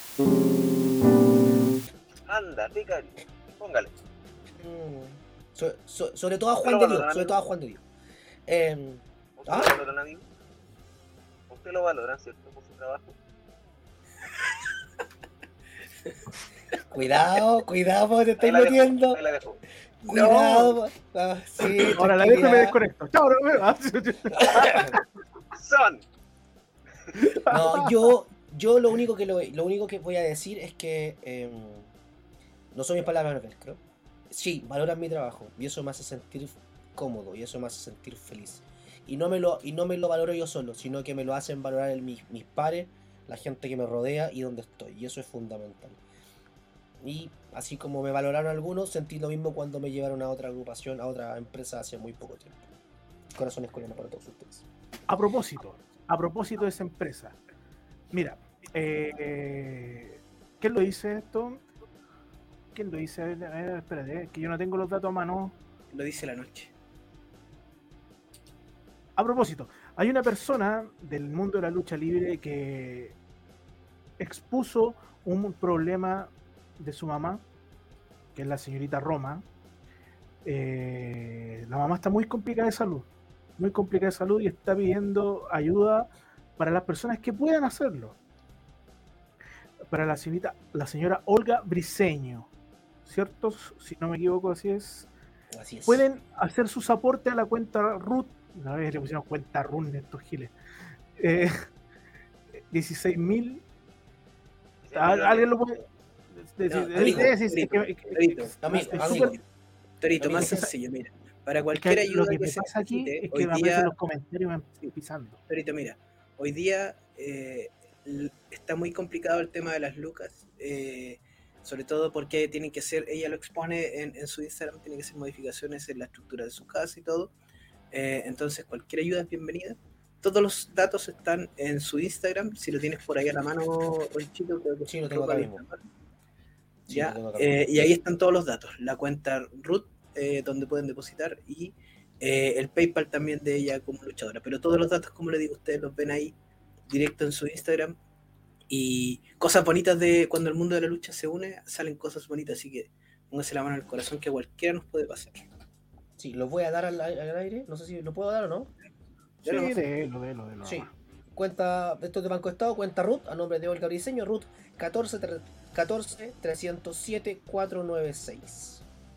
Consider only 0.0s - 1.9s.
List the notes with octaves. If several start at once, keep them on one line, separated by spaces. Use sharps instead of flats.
C#3
C3 F3 G#3 C#4
A#2 G3 B3 D4
C3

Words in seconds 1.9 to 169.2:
Ándate, cari. Póngale. Mm. So- so- sobre todo a Juan de Dios, sobre todo a Juan de Dios. Em, ¿Usted ¿Ah? lo valoran, amigo? ¿Usted lo valoran, cierto, por su trabajo? cuidado, cuidado, porque te Ahí estáis la metiendo. ahí la dejo. Cuidado, ah, sí, Ahora la dejo y me desconecto. Chao, no me vas. Son. No, yo, yo lo único que lo, lo único que voy a decir es que em, no son mis palabras velcro. Sí, valoran mi trabajo y eso me hace sentir cómodo y eso me hace sentir feliz. Y no me lo, y no me lo valoro yo solo, sino que me lo hacen valorar mis, mis pares, la gente que me rodea y donde estoy. Y eso es fundamental. Y así como me valoraron algunos, sentí lo mismo cuando me llevaron a otra agrupación, a otra empresa hace muy poco tiempo. Corazones coreanos para todos ustedes. A propósito, a propósito de esa empresa. Mira, eh, ¿quién lo dice esto? ¿Quién lo dice? A ver, a ver, espérate, que yo no tengo los datos a mano. Lo dice la noche. A propósito, hay una persona del mundo de la lucha libre que expuso un problema de su mamá, que es la señorita Roma. Eh, la mamá está muy complicada de salud, muy complicada de salud y está pidiendo ayuda para las personas que puedan hacerlo. Para la señorita, la señora Olga Briseño, ¿cierto? Si no me equivoco, así es Así es. pueden hacer sus aportes a la cuenta RUT. Una vez le pusieron cuenta RUT estos giles. Eh, 16 mil. ¿Alguien lo puede.? Torito, más sencillo, mira. Para cualquier ayuda lo que que pasa aquí es que día, los comentarios van pisando. Torito, mira, hoy día eh, está muy complicado el tema de las lucas, eh, sobre todo porque tienen que hacer, ella lo expone en, en su Instagram, tiene que hacer modificaciones en la estructura de su casa y todo. Eh, entonces, cualquier ayuda es bienvenida. Todos los datos están en su Instagram. Si lo tienes por ahí a la mano, creo que Sí, lo tengo acá mismo. Sí, ¿ya? lo tengo acá Eh, y ahí están todos los datos. La cuenta root, eh, donde pueden depositar, y el PayPal también de ella como luchadora. Pero todos los datos, como le digo, ustedes los ven ahí, directo en su Instagram. Y cosas bonitas de cuando el mundo de la lucha se une, salen cosas bonitas. Así que póngase la mano al corazón que cualquiera nos puede pasar. Sí, lo voy a dar al, al aire. No sé si lo puedo dar o no. Sí, Ya no. de lo de lo de lo. Sí. Cuenta, esto es de Banco Estado, cuenta RUT a nombre de Olga Briseño, RUT 14, 14 307 496.